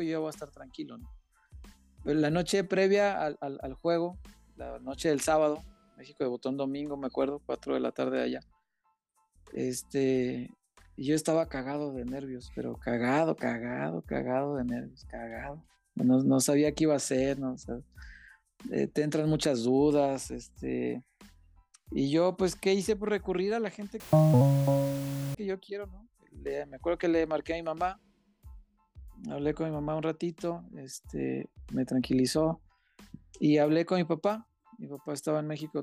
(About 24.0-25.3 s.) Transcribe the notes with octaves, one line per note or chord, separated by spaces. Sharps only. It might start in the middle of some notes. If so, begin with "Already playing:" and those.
D#3
B2
C#3
C#3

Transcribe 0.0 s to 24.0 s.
yo ya voy a estar tranquilo, ¿no? la noche previa al, juego, la noche del sábado, México debutó un domingo, me acuerdo, 4 de la tarde allá. Este, yo estaba cagado de nervios, pero cagado, cagado, cagado de nervios, cagado. No, sabía qué iba a hacer, ¿no? Eh, te entran muchas dudas, este, y yo, pues, ¿qué hice? Por recurrir a la gente